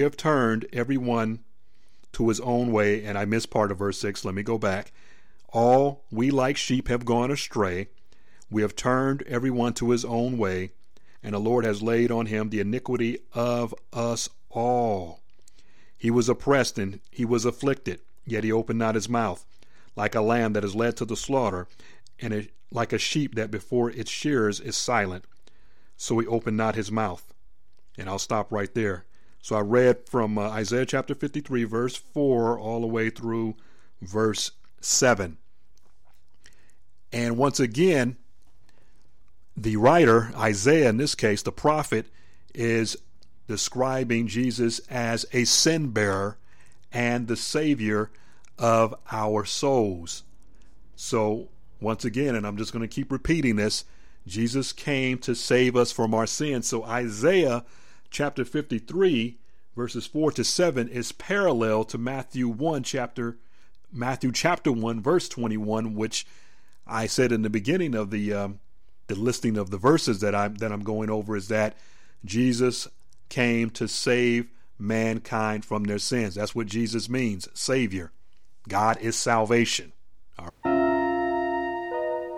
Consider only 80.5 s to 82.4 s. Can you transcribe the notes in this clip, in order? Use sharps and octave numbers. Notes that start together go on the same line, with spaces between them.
A#1 C#4 F4 E5 A#5 E6
B4 D#5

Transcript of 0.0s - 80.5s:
have turned every one to his own way. And I missed part of verse 6. Let me go back. All we like sheep have gone astray. We have turned every one to his own way. And the Lord has laid on him the iniquity of us all. He was oppressed and he was afflicted, yet he opened not his mouth. Like a lamb that is led to the slaughter, and a, like a sheep that before its shearers is silent, so he opened not his mouth. And I'll stop right there. So I read from uh, Isaiah chapter 53, verse 4, all the way through verse 7. And once again, the writer, Isaiah in this case, the prophet, is describing Jesus as a sin bearer and the Savior of our souls. So, once again, and I'm just going to keep repeating this, Jesus came to save us from our sins. So, Isaiah chapter 53 verses 4 to 7 is parallel to Matthew 1 chapter Matthew chapter 1 verse 21 which I said in the beginning of the um, the listing of the verses that I'm that I'm going over is that Jesus came to save mankind from their sins. That's what Jesus means, savior. God is salvation. All